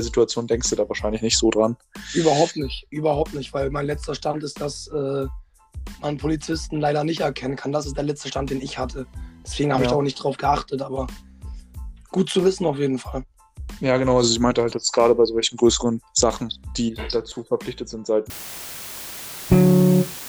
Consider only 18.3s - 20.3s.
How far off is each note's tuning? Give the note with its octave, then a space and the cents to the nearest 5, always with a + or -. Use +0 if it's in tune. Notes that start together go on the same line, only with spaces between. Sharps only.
D3 +0 F#3 -20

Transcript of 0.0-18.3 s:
Situation denkst du da wahrscheinlich nicht so dran. Überhaupt nicht, überhaupt nicht, weil mein letzter Stand ist, dass äh, man Polizisten leider nicht erkennen kann. Das ist der letzte Stand, den ich hatte. Deswegen habe ja. ich da auch nicht drauf geachtet, aber gut zu wissen auf jeden Fall. Ja, genau. Also sie meinte halt jetzt gerade bei solchen größeren Sachen, die dazu verpflichtet sind seit